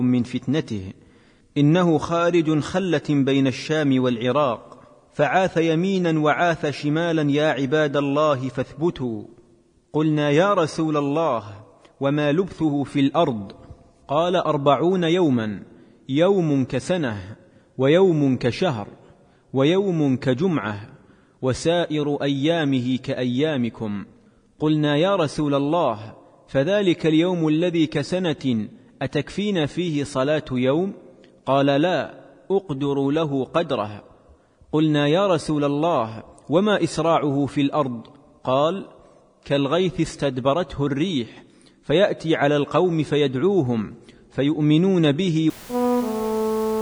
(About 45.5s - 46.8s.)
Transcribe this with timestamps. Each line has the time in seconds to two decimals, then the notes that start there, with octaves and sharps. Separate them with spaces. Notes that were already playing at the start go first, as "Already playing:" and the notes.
45.71 B3
46.02 A3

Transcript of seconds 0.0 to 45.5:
من فتنته. إنه خارج خلة بين الشام والعراق فعاث يمينا وعاث شمالا يا عباد الله فاثبتوا. قلنا يا رسول الله وما لبثه في الأرض؟ قال أربعون يوما يوم كسنة. ويوم كشهر ويوم كجمعة وسائر أيامه كأيامكم قلنا يا رسول الله فذلك اليوم الذي كسنة اتكفينا فيه صلاة يوم؟ قال لا أقدر له قدره. قلنا يا رسول الله وما إسراعه في الأرض؟ قال كالغيث استدبرته الريح فيأتي على القوم فيدعوهم فيؤمنون به